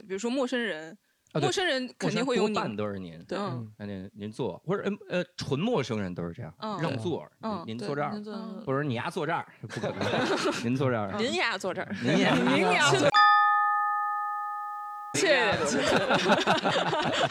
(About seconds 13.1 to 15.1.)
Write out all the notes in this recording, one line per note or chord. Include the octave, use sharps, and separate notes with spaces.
G#5 D#6 A6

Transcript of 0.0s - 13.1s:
比如说陌生人，陌生人肯定会有您多半。都是您，对。嗯，那您您坐，或者嗯呃纯陌生人都是这样。嗯，让座，嗯您您坐这儿，或者你丫坐这儿，不可能，您坐这儿，您丫坐这儿，您丫您丫坐这儿。